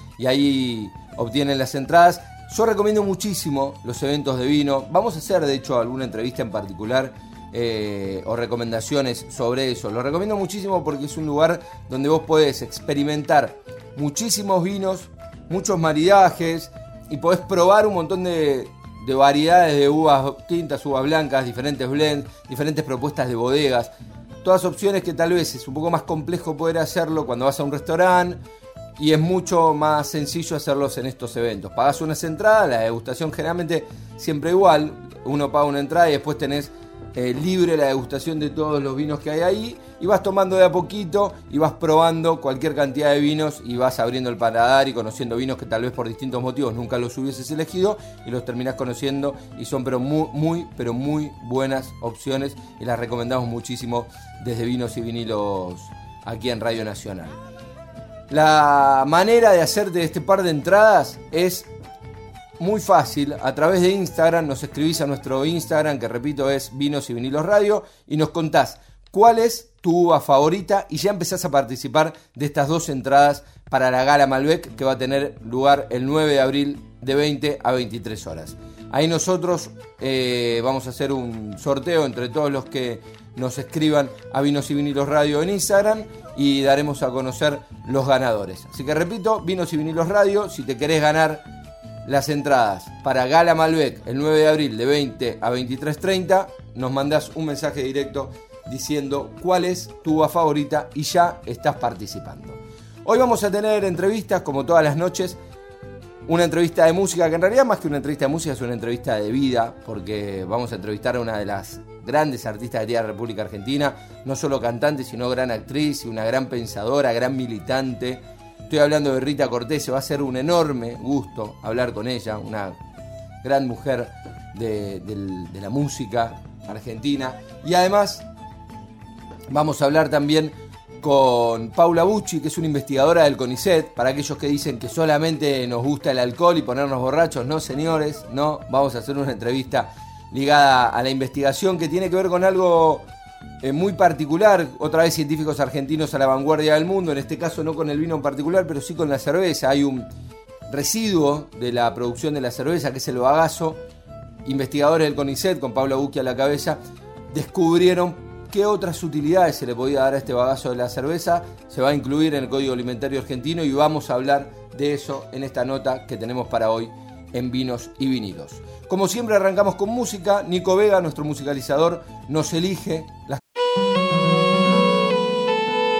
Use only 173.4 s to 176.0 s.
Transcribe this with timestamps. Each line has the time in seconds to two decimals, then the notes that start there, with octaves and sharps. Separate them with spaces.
173.56 B4
173.76 G3
173.95 F#3 C#5
174.10 E3 F#3
174.24 E3
174.33 F#3
174.52 G3
174.65 B3
174.71 A3
175.10 B4
175.48 A4
175.67 B3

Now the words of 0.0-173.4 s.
y ahí obtienen las entradas. Yo recomiendo muchísimo los eventos de vino. Vamos a hacer, de hecho, alguna entrevista en particular eh, o recomendaciones sobre eso. Lo recomiendo muchísimo porque es un lugar donde vos podés experimentar muchísimos vinos, muchos maridajes y podés probar un montón de, de variedades de uvas tintas, uvas blancas, diferentes blends, diferentes propuestas de bodegas. Todas opciones que tal vez es un poco más complejo poder hacerlo cuando vas a un restaurante y es mucho más sencillo hacerlos en estos eventos. Pagas unas entradas, la degustación generalmente siempre igual, uno paga una entrada y después tenés eh, libre la degustación de todos los vinos que hay ahí y vas tomando de a poquito y vas probando cualquier cantidad de vinos y vas abriendo el paladar y conociendo vinos que tal vez por distintos motivos nunca los hubieses elegido y los terminás conociendo y son pero muy, muy, pero muy buenas opciones y las recomendamos muchísimo desde Vinos y Vinilos aquí en Radio Nacional. La manera de hacerte este par de entradas es muy fácil. A través de Instagram nos escribís a nuestro Instagram, que repito es Vinos y Vinilos Radio, y nos contás cuál es tu uva favorita y ya empezás a participar de estas dos entradas para la Gala Malbec que va a tener lugar el 9 de abril de 20 a 23 horas. Ahí nosotros eh, vamos a hacer un sorteo entre todos los que nos escriban a Vinos y Vinilos Radio en Instagram y daremos a conocer los ganadores. Así que repito, Vinos y Vinilos Radio, si te querés ganar las entradas para Gala Malbec el 9 de abril de 20 a 23.30, nos mandás un mensaje directo diciendo cuál es tu uva favorita y ya estás participando. Hoy vamos a tener entrevistas como todas las noches, una entrevista de música que en realidad más que una entrevista de música es una entrevista de vida porque vamos a entrevistar a una de las grandes artistas de la República Argentina, no solo cantante sino gran actriz y una gran pensadora, gran militante Estoy hablando de Rita Cortés, va a ser un enorme gusto hablar con ella, una gran mujer de, la música argentina. Y además vamos a hablar también con Paula Bucci, que es una investigadora del CONICET, para aquellos que dicen que solamente nos gusta el alcohol y ponernos borrachos, no señores, no, vamos a hacer una entrevista ligada a la investigación que tiene que ver con algo eh, muy particular, otra vez científicos argentinos a la vanguardia del mundo, en este caso no con el vino en particular, pero sí con la cerveza. Hay un residuo de la producción de la cerveza, que es el bagazo. Investigadores del CONICET, con Pablo Bucchi a la cabeza, descubrieron qué otras utilidades se le podía dar a este bagazo de la cerveza. Se va a incluir en el Código Alimentario Argentino y vamos a hablar de eso en esta nota que tenemos para hoy en vinos y vinilos. Como siempre arrancamos con música. Nico Vega, nuestro musicalizador, nos elige las